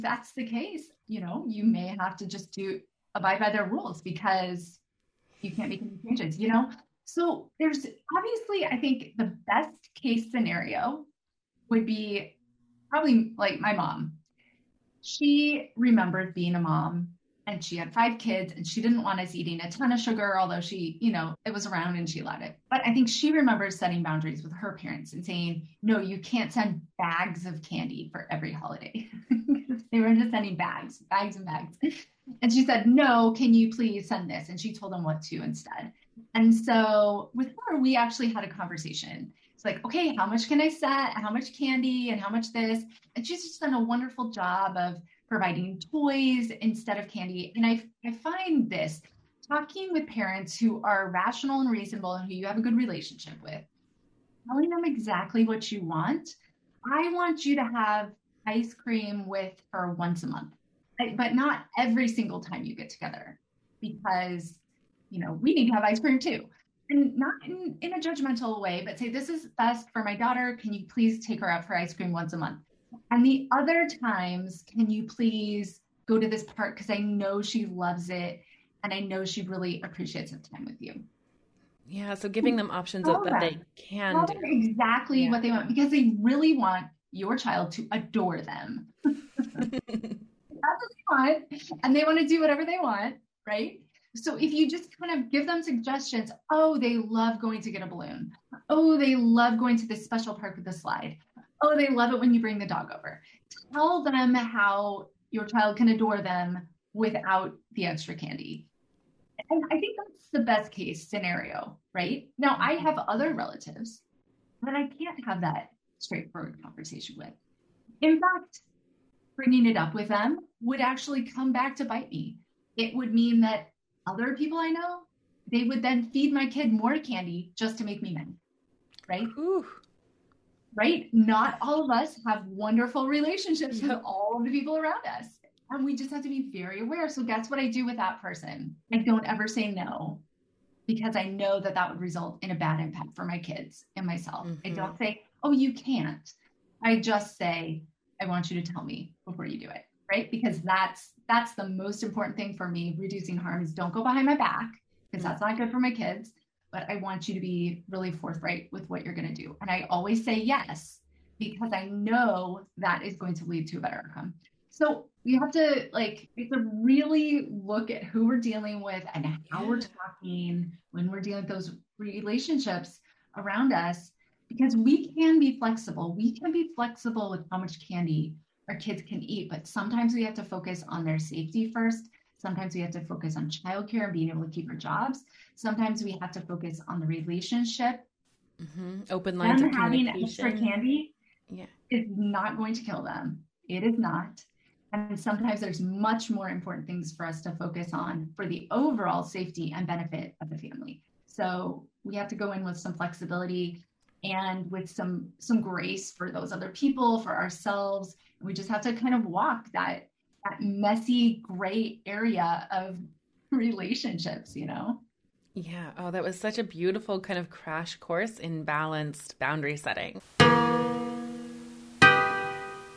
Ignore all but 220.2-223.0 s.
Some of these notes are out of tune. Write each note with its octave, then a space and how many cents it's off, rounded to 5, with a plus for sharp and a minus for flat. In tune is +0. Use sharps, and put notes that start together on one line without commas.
E3 +0 A#3 +35
G4 +0 B4 +0 D#5 +0